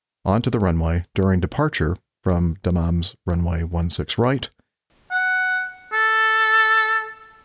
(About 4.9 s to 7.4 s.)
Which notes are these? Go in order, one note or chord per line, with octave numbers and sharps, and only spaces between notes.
F#5
A4